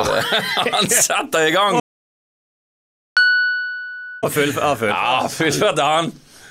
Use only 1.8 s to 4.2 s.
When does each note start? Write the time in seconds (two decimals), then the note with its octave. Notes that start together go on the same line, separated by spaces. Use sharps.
3.17 F#6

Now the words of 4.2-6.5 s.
Og full- Ja, fullførte han.